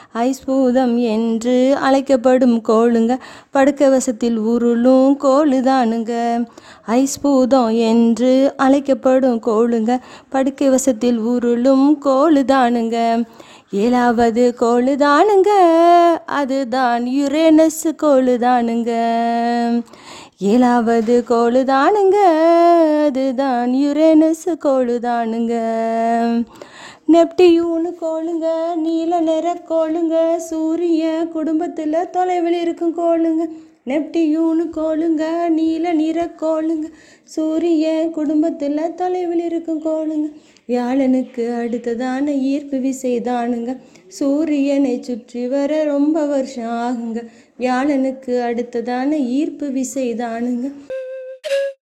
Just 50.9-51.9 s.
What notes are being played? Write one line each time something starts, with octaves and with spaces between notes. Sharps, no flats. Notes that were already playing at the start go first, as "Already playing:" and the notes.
Already playing: C5
D#5
C#5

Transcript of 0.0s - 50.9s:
ஐஸ்பூதம் என்று அழைக்கப்படும் கோளுங்க படுக்க வசத்தில் உருளும் கோளுதானுங்க. ஐஸ்பூதம் என்று அழைக்கப்படும் கோளுங்க படுக்கை வசத்தில் உருளும் கோளுதானுங்க. ஏழாவது கோளுதானுங்க அதுதான் யுரேனஸ் கோளுதானுங்க ஏழாவது கோளுதானுங்க அதுதான் யுரேனஸ் கோளுதானுங்க நெப்டியூனு கோளுங்க நீல நிற கோளுங்க சூரிய குடும்பத்தில் தொலைவில் இருக்கும் கோளுங்க. நெப்டியூனு கோளுங்க நீல நிற கோளுங்க சூரிய குடும்பத்தில் தொலைவில் இருக்கும் கோளுங்க. வியாழனுக்கு அடுத்ததான ஈர்ப்பு விசை தானுங்க சூரியனை சுற்றி வர ரொம்ப வருஷம் ஆகுங்க. வியாழனுக்கு அடுத்ததான ஈர்ப்பு விசை தானுங்க